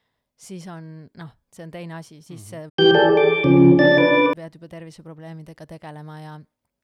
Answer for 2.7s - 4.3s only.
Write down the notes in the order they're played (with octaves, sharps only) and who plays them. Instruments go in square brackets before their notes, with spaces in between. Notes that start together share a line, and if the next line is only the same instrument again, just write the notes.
[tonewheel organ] E3 G4 G6
G#4 A4 D5
D6
C#3 F3 C#4
D4 D5 A6
B4 D6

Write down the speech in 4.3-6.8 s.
pead juba terviseprobleemidega tegelema ja